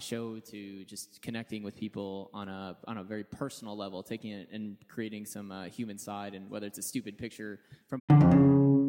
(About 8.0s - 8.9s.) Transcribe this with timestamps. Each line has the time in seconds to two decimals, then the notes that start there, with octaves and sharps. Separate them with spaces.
8.10 D3
8.21 F2
8.31 C#3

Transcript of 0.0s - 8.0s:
show to just connecting with people on a on a very personal level, taking it and creating some uh, human side, and whether it's a stupid picture from